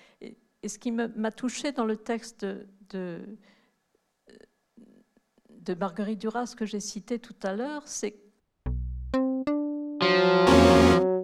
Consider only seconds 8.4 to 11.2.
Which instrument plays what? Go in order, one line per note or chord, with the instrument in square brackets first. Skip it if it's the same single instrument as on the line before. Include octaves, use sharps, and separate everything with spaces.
[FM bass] B1
C4
D4
[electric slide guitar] F3 [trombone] F#3
[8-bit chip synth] E2 A#3 C#4 [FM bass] C4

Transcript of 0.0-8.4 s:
Et, ce qui m'a touché dans le texte de, Marguerite Duras que j'ai cité tout à l'heure, c'est